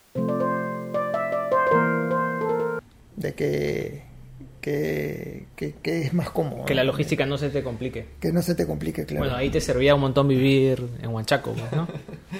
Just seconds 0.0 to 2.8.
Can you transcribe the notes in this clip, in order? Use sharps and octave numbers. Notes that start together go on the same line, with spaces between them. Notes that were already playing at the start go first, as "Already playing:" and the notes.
C3 F3 A3 C5
D5
C5
D5
E5
D5
C5
C5
E3 A#3 A#4
C5
A4
A#4
A#4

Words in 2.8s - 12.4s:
de que, que, que- que es más cómodo. Que la logística no se te complique. Que no se te complique, claro. Bueno, ahí te servía un montón vivir en Huanchaco, pues, ¿no?